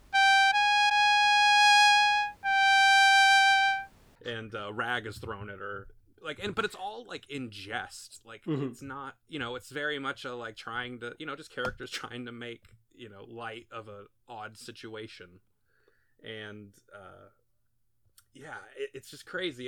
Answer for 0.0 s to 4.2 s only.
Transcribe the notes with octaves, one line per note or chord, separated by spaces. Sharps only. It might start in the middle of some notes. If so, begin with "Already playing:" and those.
G5
G#5
G#5
G5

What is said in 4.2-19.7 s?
And uh, rag is thrown at her. Like and but it's all like in jest. Like mm-hmm. it's not you know it's very much a like trying to you know just characters trying to make you know light of a odd situation. And uh yeah it, it's just crazy.